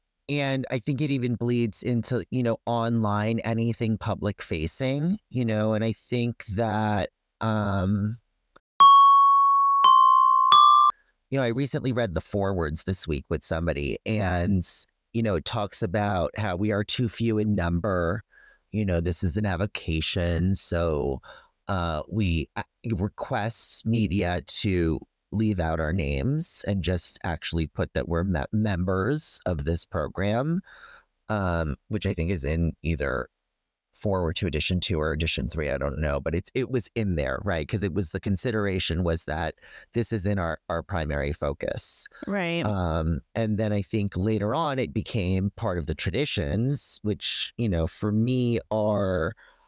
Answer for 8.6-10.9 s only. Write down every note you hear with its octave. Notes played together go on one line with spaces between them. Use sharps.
C#6
C6
D6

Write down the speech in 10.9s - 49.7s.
you know, I recently read the forewords this week with somebody and, you know, it talks about how we are too few in number. You know, this is an avocation. So, uh, we uh, request media to leave out our names and just actually put that we're me- members of this program, um, which I think is in either foreword to edition two or edition three. I don't know, but it's it was in there, right? Because it was the consideration was that this is in our our primary focus. Right. Um, and then I think later on it became part of the traditions, which, you know, for me are